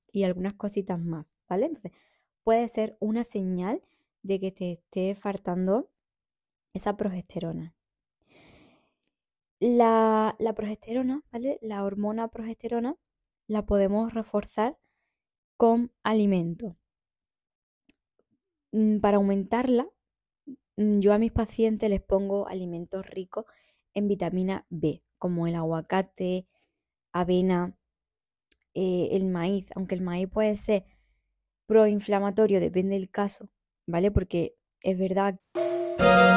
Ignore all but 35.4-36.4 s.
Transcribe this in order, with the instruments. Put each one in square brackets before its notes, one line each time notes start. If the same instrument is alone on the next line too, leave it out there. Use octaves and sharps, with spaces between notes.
[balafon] F4 D#5 E5
[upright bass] F#3 [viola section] A#3 D#5 F5 [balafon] B4 C#5